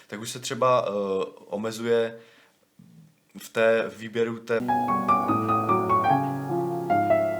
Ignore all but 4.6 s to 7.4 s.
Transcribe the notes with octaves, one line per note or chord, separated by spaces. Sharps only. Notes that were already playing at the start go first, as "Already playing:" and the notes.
Already playing: B2 G3
G#5
G3 C#6
D6
A2 D#6
D#6
F#3 D6
C#6
G5
C#3 G#5
F3
G#2 F5
E5